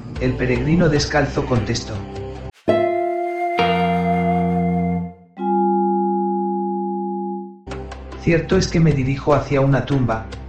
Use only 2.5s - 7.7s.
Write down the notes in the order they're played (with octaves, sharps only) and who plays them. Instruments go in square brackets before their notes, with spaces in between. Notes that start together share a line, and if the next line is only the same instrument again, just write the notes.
[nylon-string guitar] F4 E5 [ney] F5
[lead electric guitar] F2 A#4
[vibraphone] G3 C4 F4 G#5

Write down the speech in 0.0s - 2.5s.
el peregrino descalzo contestó.